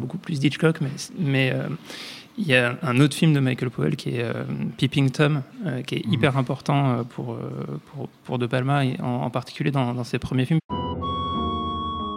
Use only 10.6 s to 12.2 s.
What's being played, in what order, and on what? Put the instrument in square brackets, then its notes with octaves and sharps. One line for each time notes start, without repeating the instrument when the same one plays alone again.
[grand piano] F#1 E2 C3 F3 [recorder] B5
[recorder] C#6
[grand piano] F1 D#2 D#3 F#3 A#3
D#3 G#3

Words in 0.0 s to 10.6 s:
beaucoup plus d'Hitchcock, mais, mais euh, il y a un autre film de Michael Powell qui est euh, Peeping Tom, qui est mmh. hyper important pour, pour, pour, De Palma, et en, en particulier dans, dans, ses premiers films.